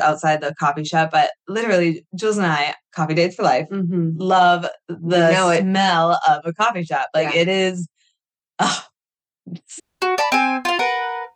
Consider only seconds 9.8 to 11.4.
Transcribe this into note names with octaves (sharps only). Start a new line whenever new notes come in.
F#4
D5 A5 B5
C4 G#5
F4 F5
A#4 B4 F#5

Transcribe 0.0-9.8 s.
outside the coffee shop, but literally, Jules and I, coffee dates for life, mm-hmm. love the smell of a coffee shop. Like it is, oh, it's